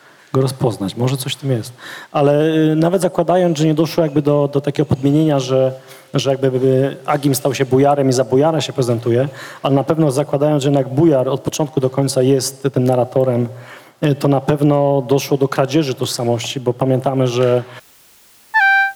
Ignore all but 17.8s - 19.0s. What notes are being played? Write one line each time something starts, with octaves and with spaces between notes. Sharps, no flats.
A5
G5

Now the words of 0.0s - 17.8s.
go rozpoznać. Może coś w tym jest. Ale y, nawet zakładając, że nie doszło jakby do, do takiego podmienienia, że, że jakby by Agim stał się bujarem i za bujara się prezentuje, ale na pewno zakładając, że jednak bujar od początku do końca jest tym narratorem, y, to na pewno doszło do kradzieży tożsamości, bo pamiętamy, że